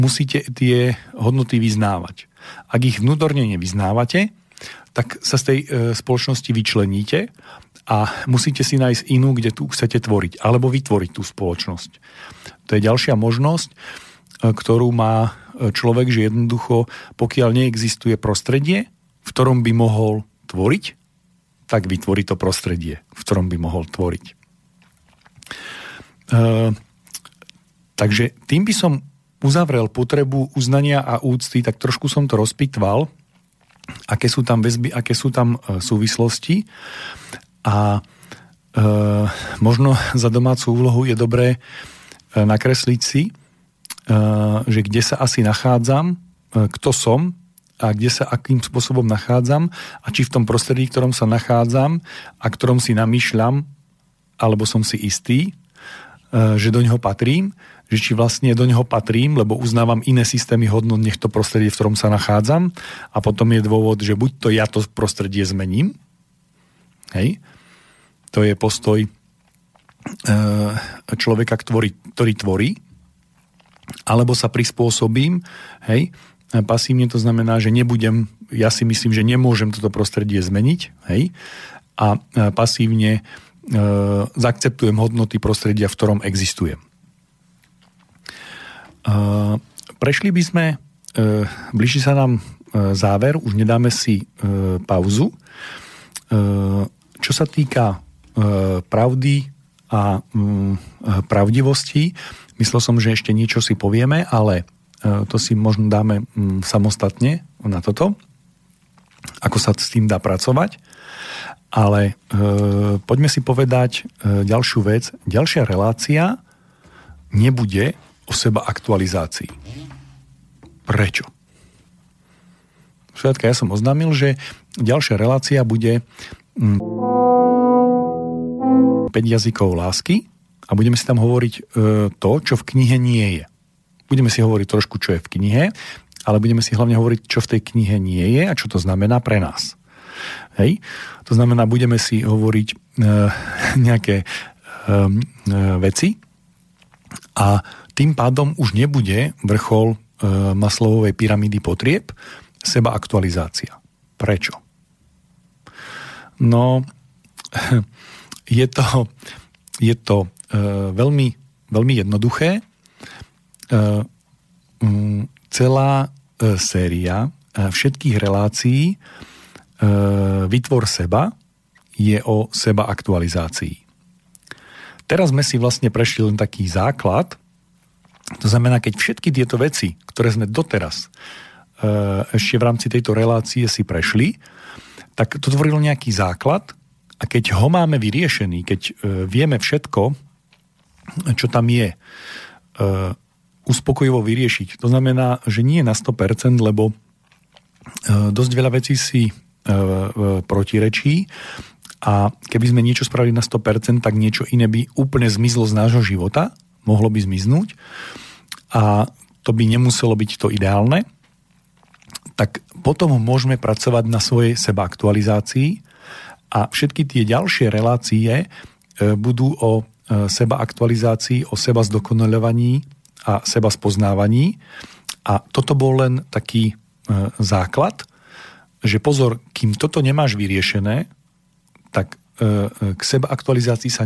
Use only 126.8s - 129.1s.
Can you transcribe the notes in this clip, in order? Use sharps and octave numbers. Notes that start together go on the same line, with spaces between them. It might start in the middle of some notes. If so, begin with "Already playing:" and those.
Already playing: A2 F3
B3
F2 D3 F3
E2 B2
A2 E3 C4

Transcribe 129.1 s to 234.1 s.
mm, jazykov lásky a budeme si tam hovoriť to, čo v knihe nie je. Budeme si hovoriť trošku, čo je v knihe, ale budeme si hlavne hovoriť, čo v tej knihe nie je a čo to znamená pre nás. Hej? To znamená, budeme si hovoriť e, nejaké e, e, veci a tým pádom už nebude vrchol e, maslovovej pyramídy potrieb seba aktualizácia. Prečo? No, je to, je to e, veľmi, veľmi jednoduché. E, celá e, séria e, všetkých relácií e, Vytvor seba je o seba aktualizácii. Teraz sme si vlastne prešli len taký základ, to znamená, keď všetky tieto veci, ktoré sme doteraz e, ešte v rámci tejto relácie si prešli, tak to tvorilo nejaký základ a keď ho máme vyriešený, keď e, vieme všetko, čo tam je, uspokojivo vyriešiť. To znamená, že nie na 100%, lebo e, dosť veľa vecí si protirečí a keby sme niečo spravili na 100%, tak niečo iné by úplne zmizlo z nášho života, mohlo by zmiznúť a to by nemuselo byť to ideálne, tak potom môžeme pracovať na svojej seba aktualizácii a všetky tie ďalšie relácie e, budú o e, seba aktualizácii, o seba zdokonaľovaní a seba spoznávaní. A toto bol len taký e, základ, že pozor, kým toto nemáš vyriešené, tak k seba aktualizácii sa